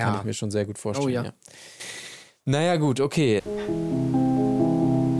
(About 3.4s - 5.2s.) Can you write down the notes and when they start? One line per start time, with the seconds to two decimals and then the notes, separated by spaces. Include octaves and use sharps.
3.46 G#3
3.68 E3
3.91 C3
4.14 C4
4.36 G#3
4.60 E3
4.82 C3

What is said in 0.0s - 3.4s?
Kann Ja. ich mir schon sehr gut vorstellen. Oh ja. ja. Naja, gut, okay.